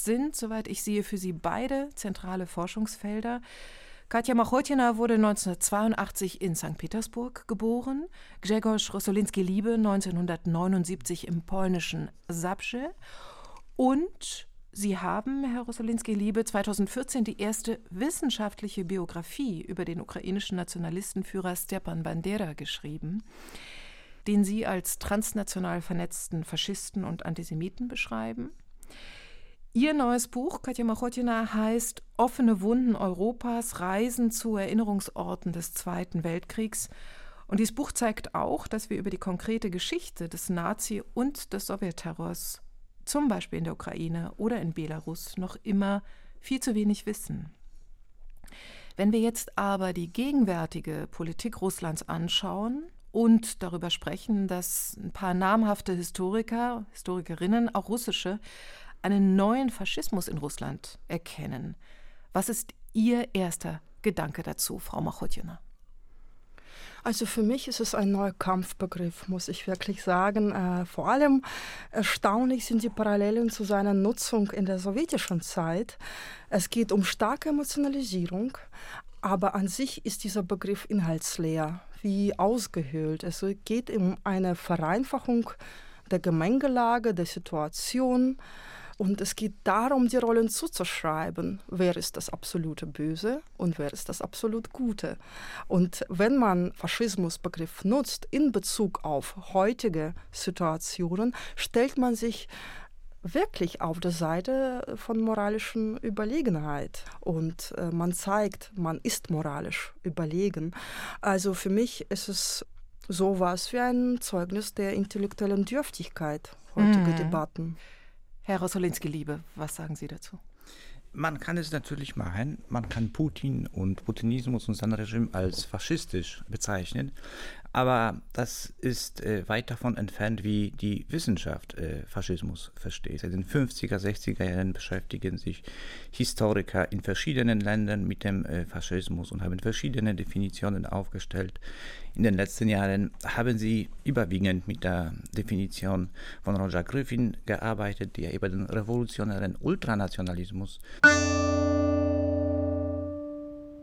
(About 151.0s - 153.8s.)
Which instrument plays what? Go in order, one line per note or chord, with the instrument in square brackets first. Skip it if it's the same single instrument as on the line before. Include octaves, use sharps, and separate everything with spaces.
[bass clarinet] F2 [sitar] D4 [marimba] F#6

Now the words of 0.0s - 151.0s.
sind, soweit ich sehe, für Sie beide zentrale Forschungsfelder. Katja Machotjena wurde 1982 in St. Petersburg geboren, Grzegorz Rosolinski-Liebe 1979 im polnischen Zabrze und Sie haben, Herr Rosolinski-Liebe, 2014 die erste wissenschaftliche Biografie über den ukrainischen Nationalistenführer Stepan Bandera geschrieben, den Sie als transnational vernetzten Faschisten und Antisemiten beschreiben. Ihr neues Buch, Katja Machotjina, heißt Offene Wunden Europas, Reisen zu Erinnerungsorten des Zweiten Weltkriegs. Und dieses Buch zeigt auch, dass wir über die konkrete Geschichte des Nazi- und des Sowjetterrors zum Beispiel in der Ukraine oder in Belarus, noch immer viel zu wenig wissen. Wenn wir jetzt aber die gegenwärtige Politik Russlands anschauen und darüber sprechen, dass ein paar namhafte Historiker, Historikerinnen, auch russische, einen neuen Faschismus in Russland erkennen, was ist Ihr erster Gedanke dazu, Frau Machotjena? Also für mich ist es ein neuer Kampfbegriff, muss ich wirklich sagen. Äh, vor allem erstaunlich sind die Parallelen zu seiner Nutzung in der sowjetischen Zeit. Es geht um starke Emotionalisierung, aber an sich ist dieser Begriff inhaltsleer, wie ausgehöhlt. Es geht um eine Vereinfachung der Gemengelage, der Situation. Und es geht darum, die Rollen zuzuschreiben. Wer ist das absolute Böse und wer ist das absolut Gute? Und wenn man Faschismusbegriff nutzt in Bezug auf heutige Situationen, stellt man sich wirklich auf der Seite von moralischen Überlegenheit. Und äh, man zeigt, man ist moralisch überlegen. Also für mich ist es sowas wie ein Zeugnis der intellektuellen Dürftigkeit heutiger mhm. Debatten. Herr Rosolinski-Liebe, was sagen Sie dazu? Man kann es natürlich machen. Man kann Putin und Putinismus und sein Regime als faschistisch bezeichnen. Aber das ist äh, weit davon entfernt, wie die Wissenschaft äh, Faschismus versteht. Seit den 50er, 60er Jahren beschäftigen sich Historiker in verschiedenen Ländern mit dem äh, Faschismus und haben verschiedene Definitionen aufgestellt. In den letzten Jahren haben sie überwiegend mit der Definition von Roger Griffin gearbeitet, der über den revolutionären Ultranationalismus